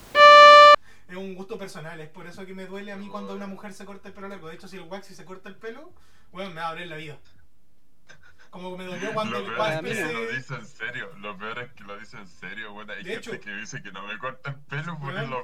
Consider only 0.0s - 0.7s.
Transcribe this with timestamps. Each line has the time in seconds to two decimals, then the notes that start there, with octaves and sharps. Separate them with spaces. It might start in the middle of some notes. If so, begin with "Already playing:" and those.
0.16 D5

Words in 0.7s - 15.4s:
Es un gusto personal, es por eso que me duele a mí cuando una mujer se corta el pelo largo. De hecho, si el waxy se corta el pelo, bueno, me va a doler la vida. Como me dolió cuando Lo el peor es que lo dice en serio. Lo peor es que lo dice en serio, weón. Hay De gente hecho- que dice que no me corta el pelo porque es lo